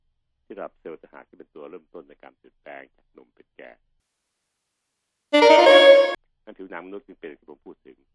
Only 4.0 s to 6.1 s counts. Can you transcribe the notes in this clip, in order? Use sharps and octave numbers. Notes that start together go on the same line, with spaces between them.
D4
A#4
D#4
F4
C#5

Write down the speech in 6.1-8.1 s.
นั่นผิวหนังมนุษย์จึงเป็นที่ผมพูดถึง